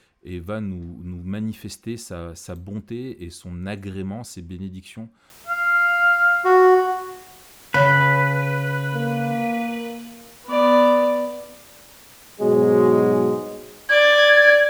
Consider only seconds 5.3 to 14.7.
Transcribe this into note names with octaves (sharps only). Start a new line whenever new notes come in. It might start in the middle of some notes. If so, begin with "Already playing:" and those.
F5
F#4
C#3 B4
A#3
B3 D5
G#2 B2 F#3 G#3 G#4
D5 G#6